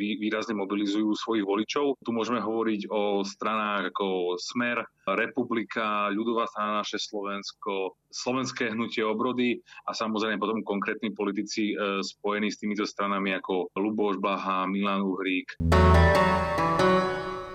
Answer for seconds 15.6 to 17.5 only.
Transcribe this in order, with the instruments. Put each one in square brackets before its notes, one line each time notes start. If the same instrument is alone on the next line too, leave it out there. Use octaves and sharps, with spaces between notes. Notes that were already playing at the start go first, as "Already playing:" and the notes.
Already playing: [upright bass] E2
[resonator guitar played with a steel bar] F#3 A3
G3
F#3
E3
F#3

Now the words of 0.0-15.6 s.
výrazne mobilizujú svojich voličov. Tu môžeme hovoriť o stranách ako Smer, Republika, ľudová strana naše Slovensko, slovenské hnutie obrody a samozrejme potom konkrétni politici e, spojení s týmito stranami ako Luboš Blaha, Milan Uhrík